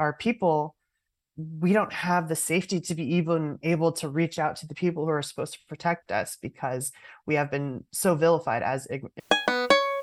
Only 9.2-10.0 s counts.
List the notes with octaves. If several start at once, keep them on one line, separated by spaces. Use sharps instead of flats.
G#5
B3
C#5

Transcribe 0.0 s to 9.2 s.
our people, we don't have the safety to be even able to reach out to the people who are supposed to protect us because we have been so vilified as